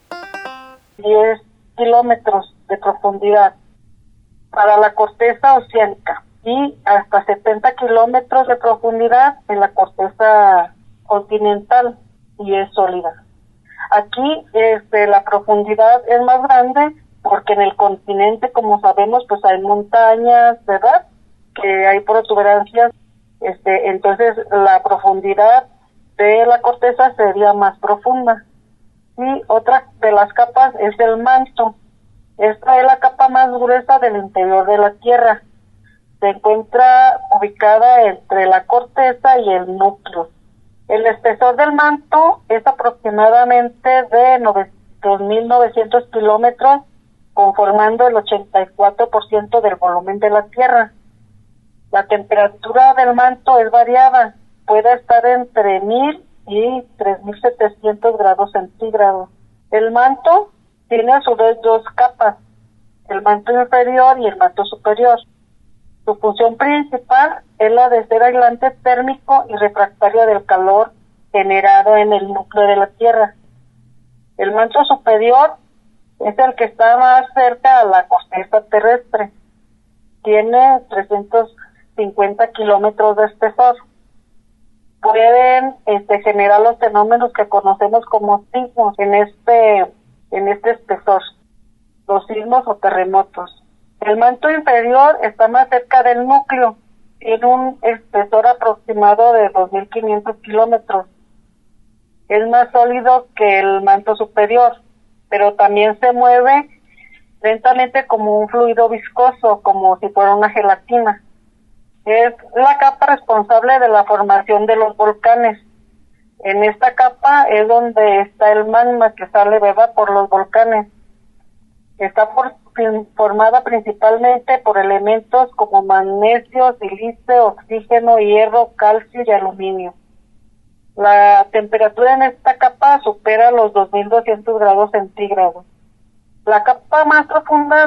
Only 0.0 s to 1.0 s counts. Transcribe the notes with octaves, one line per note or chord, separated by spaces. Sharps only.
F4
G4
G4
C4